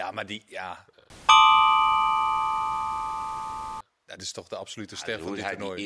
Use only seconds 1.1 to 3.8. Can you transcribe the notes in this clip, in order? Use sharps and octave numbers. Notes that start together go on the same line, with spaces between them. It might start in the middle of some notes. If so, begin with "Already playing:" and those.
A5 C6 D6 D#6 D7 F#7